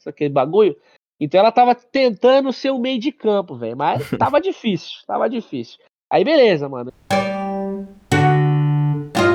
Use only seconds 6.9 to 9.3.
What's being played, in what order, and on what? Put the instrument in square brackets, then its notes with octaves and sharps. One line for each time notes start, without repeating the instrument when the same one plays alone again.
[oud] G3 D5
[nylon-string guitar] D3 [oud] F#4
[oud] G2 F4 D#5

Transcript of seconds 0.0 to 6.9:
Isso aquele bagulho. Então ela tava tentando ser o meio de campo, velho, mas tava difícil, tava difícil. Aí beleza, mano.